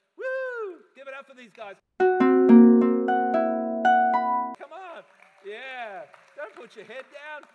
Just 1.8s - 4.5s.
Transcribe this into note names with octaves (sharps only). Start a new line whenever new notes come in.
F#4
C4
A#3
C4
F#5
E4
F#5
B5